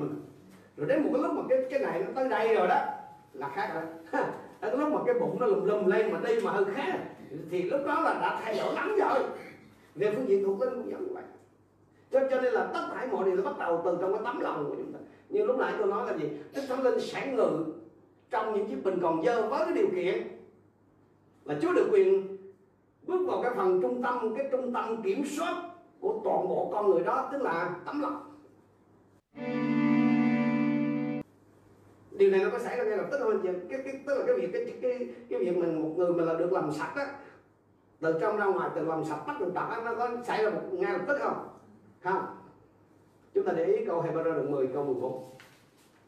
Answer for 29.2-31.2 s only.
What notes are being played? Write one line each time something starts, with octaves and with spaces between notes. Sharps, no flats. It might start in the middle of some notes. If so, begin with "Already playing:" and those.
D3 A#3 B3 D4